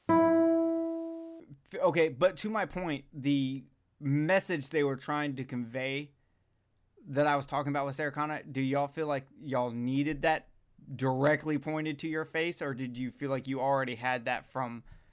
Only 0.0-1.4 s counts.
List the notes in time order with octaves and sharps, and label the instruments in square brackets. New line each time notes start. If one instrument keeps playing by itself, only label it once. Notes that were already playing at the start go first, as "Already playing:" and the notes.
[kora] E4